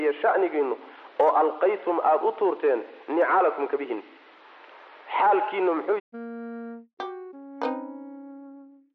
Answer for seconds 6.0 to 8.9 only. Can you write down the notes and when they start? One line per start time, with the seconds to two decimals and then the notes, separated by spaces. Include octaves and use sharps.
6.13 A#3
7.00 F#4 G4
7.33 C#4
7.61 C4 D#4 B4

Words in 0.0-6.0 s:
iyo shanigiinu oo alqaytum aada u tuurteen nicaalakum kabihin xaalkiinu muxuu